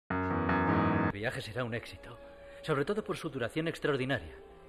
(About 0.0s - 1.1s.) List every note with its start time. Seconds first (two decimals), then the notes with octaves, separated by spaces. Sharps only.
0.10 F#2
0.30 E2
0.49 F#2
0.67 E2 G#2